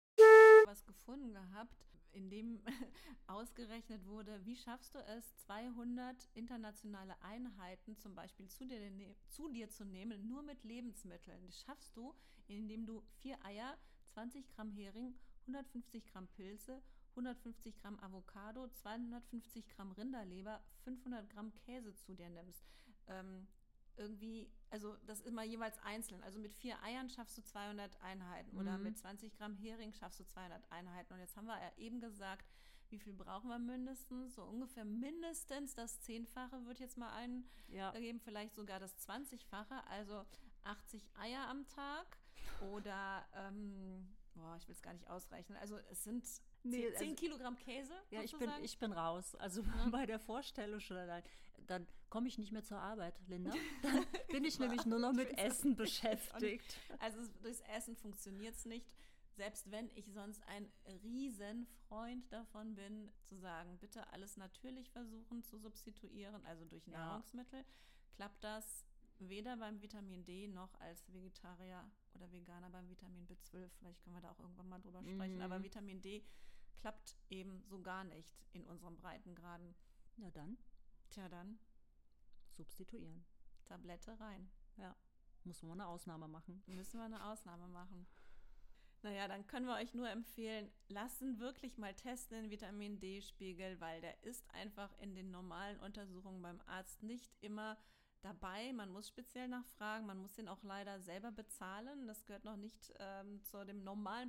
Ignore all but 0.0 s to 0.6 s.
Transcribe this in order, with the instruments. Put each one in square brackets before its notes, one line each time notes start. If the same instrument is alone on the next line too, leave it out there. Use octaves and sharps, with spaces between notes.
[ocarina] A4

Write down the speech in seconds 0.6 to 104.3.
was gefunden gehabt, in dem ausgerechnet wurde, wie schaffst du es, 200 internationale Einheiten zum Beispiel zu dir, ne, zu dir zu nehmen, nur mit Lebensmitteln. Das schaffst du, indem du vier Eier, 20 Gramm Hering, 150 Gramm Pilze, 150 Gramm Avocado, 250 Gramm Rinderleber, 500 Gramm Käse zu dir nimmst. Ähm, irgendwie, also das ist immer jeweils einzeln. Also mit vier Eiern schaffst du 200 Einheiten oder mhm. mit 20 Gramm Hering schaffst du 200 Einheiten. Und jetzt haben wir ja eben gesagt, wie viel brauchen wir mindestens? So ungefähr mindestens das Zehnfache wird jetzt mal eingeben, ja. vielleicht sogar das 20-fache, also 80 Eier am Tag oder, ähm, boah, ich will es gar nicht ausrechnen. Also es sind Nee, 10, also, Kilogramm Käse? Ja, ich bin, ich bin raus. Also bei der Vorstellung schon allein. Dann komme ich nicht mehr zur Arbeit, Linda. Dann bin ich nämlich nur noch mit Essen beschäftigt. Also durchs Essen funktioniert es nicht. Selbst wenn ich sonst ein Riesenfreund davon bin, zu sagen, bitte alles natürlich versuchen zu substituieren, also durch Nahrungsmittel, ja. klappt das weder beim Vitamin D noch als Vegetarier oder Veganer beim Vitamin B12. Vielleicht können wir da auch irgendwann mal drüber sprechen. Mhm. Aber Vitamin D klappt eben so gar nicht in unseren Breitengraden. Ja, dann. Tja, dann. Substituieren. Tablette rein. Ja. Muss man eine Ausnahme machen. Müssen wir eine Ausnahme machen. Naja, dann können wir euch nur empfehlen, lassen wirklich mal testen den Vitamin D-Spiegel, weil der ist einfach in den normalen Untersuchungen beim Arzt nicht immer dabei. Man muss speziell nachfragen, man muss den auch leider selber bezahlen. Das gehört noch nicht ähm, zu dem normalen